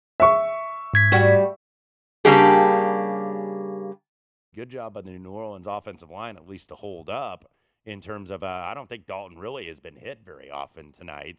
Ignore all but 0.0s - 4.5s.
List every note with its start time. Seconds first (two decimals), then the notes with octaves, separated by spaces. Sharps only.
0.20 E5 C#6
0.94 G#2 G#6 B6
1.12 G3 F#4
2.25 C#3 G3 A#3 D4 G4 G#4